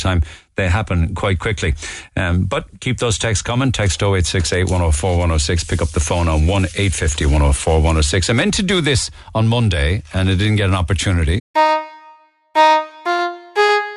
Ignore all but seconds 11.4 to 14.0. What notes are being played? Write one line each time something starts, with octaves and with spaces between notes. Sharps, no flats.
D#4
D#4
F4
G#4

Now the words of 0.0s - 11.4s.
time they happen quite quickly. Um, but keep those texts coming. Text 0868 104 106. Pick up the phone on 1 850 104 106. I meant to do this on Monday and I didn't get an opportunity.